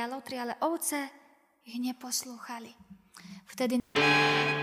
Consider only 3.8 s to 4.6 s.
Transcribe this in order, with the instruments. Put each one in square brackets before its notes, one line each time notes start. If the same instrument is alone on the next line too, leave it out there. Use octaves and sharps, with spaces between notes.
[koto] D3 [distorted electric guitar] A3 C4 [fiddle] G4 G#5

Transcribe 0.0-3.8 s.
a lotri, ale ovce ich neposlúchali. Vtedy